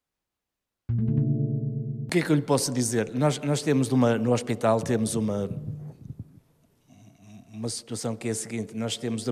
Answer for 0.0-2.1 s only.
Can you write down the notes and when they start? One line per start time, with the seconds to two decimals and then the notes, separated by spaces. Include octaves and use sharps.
0.89 A#2
0.98 A3
1.08 D3
1.17 C#3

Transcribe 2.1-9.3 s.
que é que eu lhe posso dizer? Nós, nós temos uma, no hospital temos uma, uma situação que é a seguinte, nós temos a